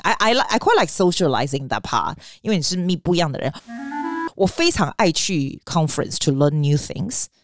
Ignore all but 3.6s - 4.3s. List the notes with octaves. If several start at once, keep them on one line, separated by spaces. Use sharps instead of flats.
A#3
C#4
D4
E4